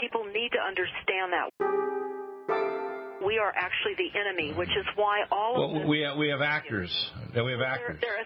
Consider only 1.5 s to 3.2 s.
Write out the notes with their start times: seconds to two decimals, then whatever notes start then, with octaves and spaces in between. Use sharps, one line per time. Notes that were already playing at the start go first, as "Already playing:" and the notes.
1.60 G4 G#4
2.49 G4 A4 E5 F5 D6 E6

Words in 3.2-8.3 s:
we are actually the enemy, which is why all well, of we have, we have actors. And we have actors. They're,